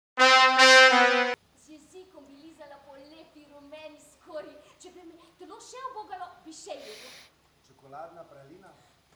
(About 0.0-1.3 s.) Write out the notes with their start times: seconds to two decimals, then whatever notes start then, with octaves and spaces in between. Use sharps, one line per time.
0.19 C4
0.58 C4
0.90 B3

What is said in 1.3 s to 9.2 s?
z jezikom bi lizala po lepi rumeni skori. Če bi me telo še obogalo, bi še jedla. Čokoladna pralina,